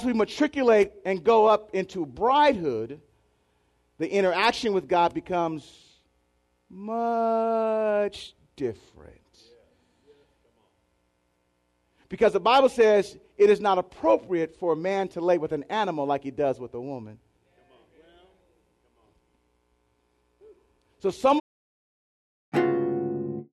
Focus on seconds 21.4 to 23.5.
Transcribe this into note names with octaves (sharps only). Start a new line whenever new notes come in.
D2 G#2 C#3 B3 F4 F#4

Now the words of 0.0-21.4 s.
we matriculate and go up into bridehood, the interaction with God becomes much different. Because the Bible says it is not appropriate for a man to lay with an animal like he does with a woman. So some